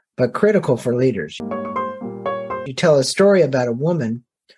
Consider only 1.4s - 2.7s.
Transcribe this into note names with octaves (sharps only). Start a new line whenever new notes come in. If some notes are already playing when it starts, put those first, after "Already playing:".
Already playing: G#2 G3 A#3
C#5 C#6
C#6
C5 C6
A#2 G3 A#3
C#5 C#6
C5 C6